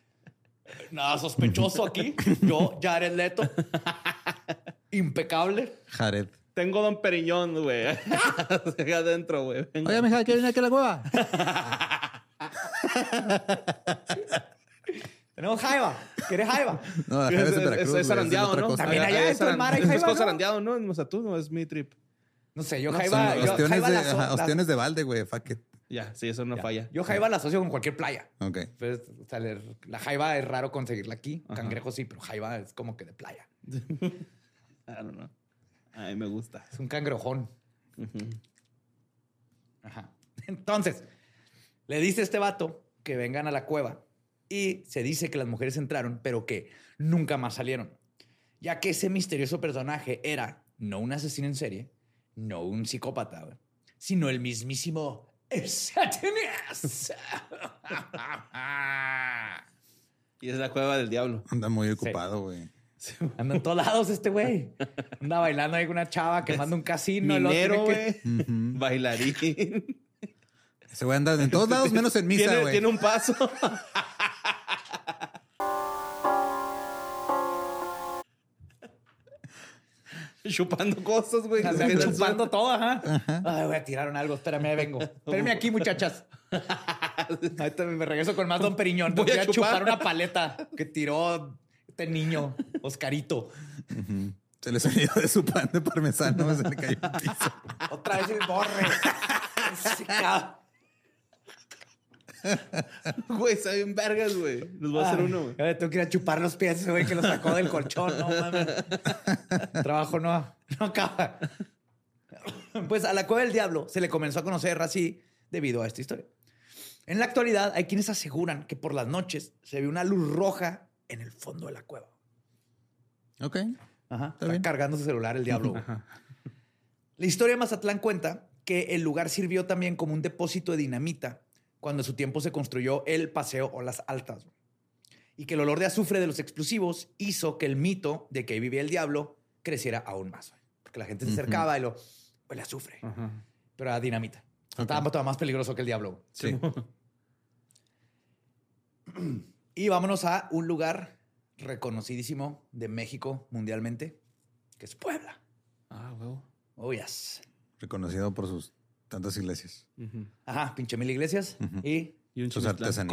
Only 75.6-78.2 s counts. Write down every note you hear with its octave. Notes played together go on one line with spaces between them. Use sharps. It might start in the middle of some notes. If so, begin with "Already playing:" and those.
Already playing: G3 D4 F4 C#5
G3 C#4 F4
F3 C#4 F4 C#5
F4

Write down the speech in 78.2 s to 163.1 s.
Chupando cosas, güey. O sea, chupando todo, ajá. Ay, voy a tirar algo. Espérame, ahí vengo. Espérame aquí, muchachas. Ahorita me regreso con más Don Periñón. Voy Voy a a chupar chupar. una paleta que tiró este niño, Oscarito. Se le salió de su pan de parmesano, se le cayó al piso. Otra vez el borre. Güey, está bien vergas, güey. Nos va a hacer uno, güey. Tengo que ir a chupar los pies, ese güey que lo sacó del colchón. No mames. Trabajo no, no acaba. Pues a la cueva del diablo se le comenzó a conocer así debido a esta historia. En la actualidad hay quienes aseguran que por las noches se ve una luz roja en el fondo de la cueva. Ok. Ajá. Está bien. cargando su celular el diablo. La historia de Mazatlán cuenta que el lugar sirvió también como un depósito de dinamita cuando en su tiempo se construyó el paseo o las altas. Y que el olor de azufre de los explosivos hizo que el mito de que ahí vivía el diablo creciera aún más. Porque la gente se acercaba y lo huele azufre. Pero era dinamita. Estaba más peligroso que el diablo. Sí. Y vámonos a un lugar reconocidísimo de México mundialmente, que es Puebla. Ah, güey. Oh, yes. Reconocido por sus tantas iglesias. Ajá, pinche mil iglesias y Y un Sus artesanías.